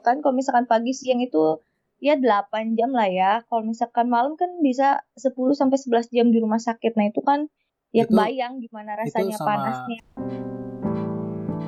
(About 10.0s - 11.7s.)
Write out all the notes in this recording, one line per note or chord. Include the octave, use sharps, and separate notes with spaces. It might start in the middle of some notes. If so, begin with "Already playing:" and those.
B2 G3 C4
A2 E3 G3
E3 A3 D4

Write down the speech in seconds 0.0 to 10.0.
Kan kalau misalkan pagi siang itu ya 8 jam lah ya. Kalau misalkan malam kan bisa 10 sampai 11 jam di rumah sakit. Nah itu kan ya Itu- kebayang gimana rasanya itu sama panasnya.